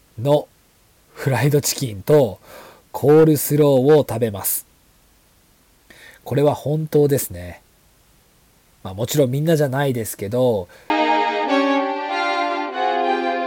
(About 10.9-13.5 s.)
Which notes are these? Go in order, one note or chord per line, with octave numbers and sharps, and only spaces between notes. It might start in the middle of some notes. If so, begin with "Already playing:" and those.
Already playing: A#3 D#4 G#4
C#4 D4 G4 C#5
F4 F5
C4 F4 F#4 G#4 F#5
G4 G5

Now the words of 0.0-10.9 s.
のフライドチキンとコールスローを食べます。これは本当ですね。まあもちろんみんなじゃないですけど、